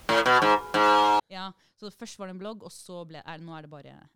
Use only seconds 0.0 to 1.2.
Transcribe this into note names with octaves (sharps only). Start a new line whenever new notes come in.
A2
B2
G#2
G#2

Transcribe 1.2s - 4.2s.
Ja, så først var det en blogg, og så ble, er, nå er det bare